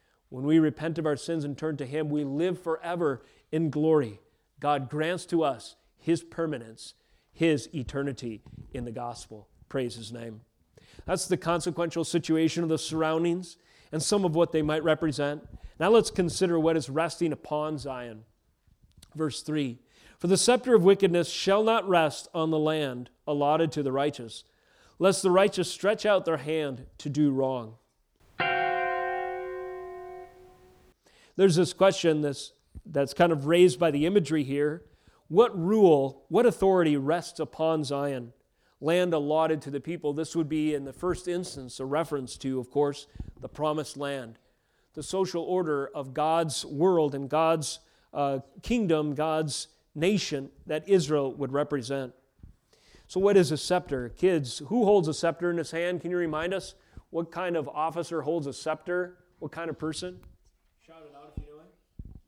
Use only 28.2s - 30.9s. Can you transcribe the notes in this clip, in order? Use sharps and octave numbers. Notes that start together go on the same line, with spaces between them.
F#4 C5 F5 G5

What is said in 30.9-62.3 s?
There's this question that's, that's kind of raised by the imagery here. What rule, what authority rests upon Zion? Land allotted to the people. This would be, in the first instance, a reference to, of course, the promised land, the social order of God's world and God's uh, kingdom, God's nation that Israel would represent. So, what is a scepter? Kids, who holds a scepter in his hand? Can you remind us? What kind of officer holds a scepter? What kind of person? Shout it out if you know it.